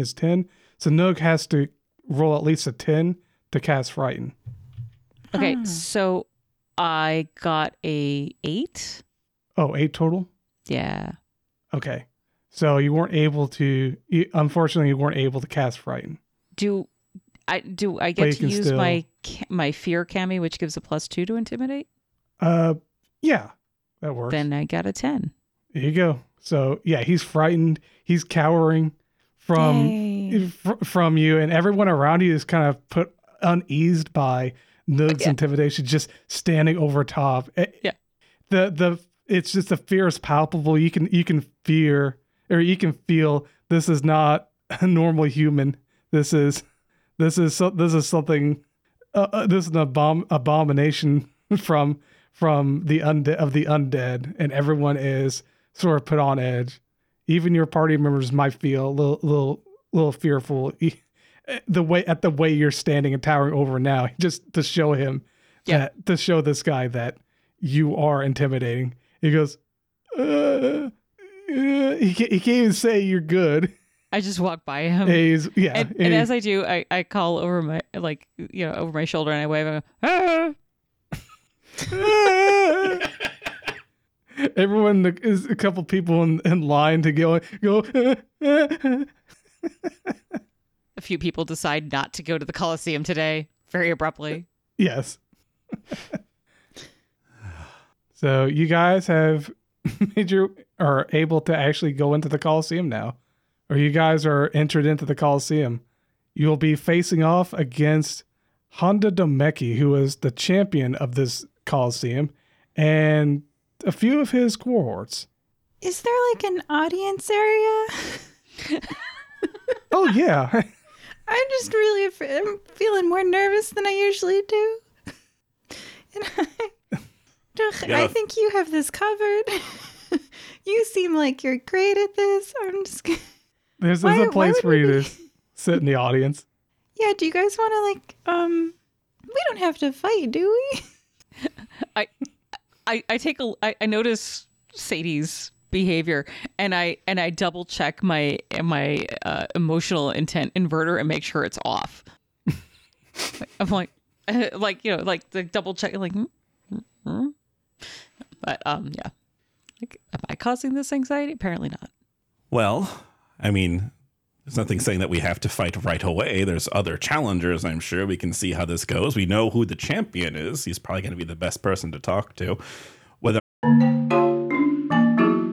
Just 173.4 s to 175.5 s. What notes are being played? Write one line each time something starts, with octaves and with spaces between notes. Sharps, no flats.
D3 A#3
C5 G5
F4 G4 C#5 F5 A5 C6
C#4 D4
E3 A#3 G#5
F#3 B3 D#4 E4 F#4 G#4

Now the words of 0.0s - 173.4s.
is ten. So Nugh has to roll at least a ten to cast frighten. okay Huh. so I got a eight Oh, eight total. yeah Okay, so you weren't able to. You, unfortunately, you weren't able to cast frighten. do I do I get to use still- my my fear kami which gives a plus two to intimidate Uh, yeah, that works. then I got a ten there you go. So yeah, he's frightened. He's cowering from Yay. Fr- from you, and everyone around you is kind of put uneased by Nugh's Yeah. intimidation, just standing over top. It- Yeah. the the it's just the fear is palpable. You can you can fear or you can feel this is not a normal human. This is this is so, this is something. Uh, uh, this is an abom- abomination from from the undead of the undead, and everyone is sort of put on edge. Even your party members might feel a little little little fearful. E- The way at the way you're standing and towering over now, just to show him Yeah. that to show this guy that you are intimidating. He goes, uh, uh, he, can't, he can't even say you're good. I just walk by him He's yeah, and, and and he- as I do I, I call over my like you know over my shoulder and I wave and I go, ah! Everyone is a couple people in, in line to go go. A few people decide not to go to the Coliseum today very abruptly yes. so you guys have made your are able to actually go into the Coliseum now, or you guys are entered into the Coliseum. You'll be facing off against Honda Domeki, who is the champion of this Coliseum, and a few of his cohorts. Is there like an audience area? Oh yeah. I'm just really afraid. I'm feeling more nervous than I usually do. And I, Ugh, I think you have this covered. you seem like you're great at this. I'm just. g- There's, Why- there's a place for you we to sit in the audience. Yeah. Do you guys want to like? Um, we don't have to fight, do we? I, I, I take a, I, I notice Sadie's behavior, and I and I double check my my uh, emotional intent inverter and make sure it's off. I'm like, like you know, like the double check, like, hmm, hmm, hmm. but um, yeah, Like, am I causing this anxiety? Apparently not. Well, I mean, there's nothing saying that we have to fight right away. There's other challengers, I'm sure. We can see how this goes. We know who the champion is. He's probably going to be the best person to talk to. Whether